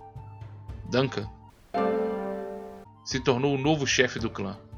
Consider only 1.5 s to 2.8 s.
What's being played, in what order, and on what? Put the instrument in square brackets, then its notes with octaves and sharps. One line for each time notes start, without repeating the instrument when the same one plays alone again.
[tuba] G3 [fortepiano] A3 C4 A4 [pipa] D5 F5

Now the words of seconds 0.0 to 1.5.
Duncan